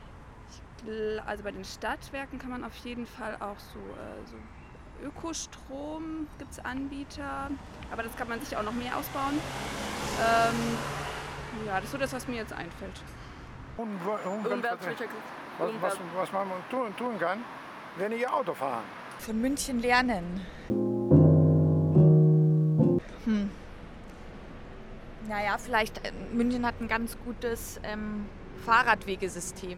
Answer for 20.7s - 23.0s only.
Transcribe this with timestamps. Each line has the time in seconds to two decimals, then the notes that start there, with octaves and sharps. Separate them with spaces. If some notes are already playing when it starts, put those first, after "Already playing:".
Already playing: A#2 G#3 C4 D#4
21.11 F#1 F#2 D#3 F#3 C4
21.95 D#3 F#3 A#3
22.78 A#2 F3 C4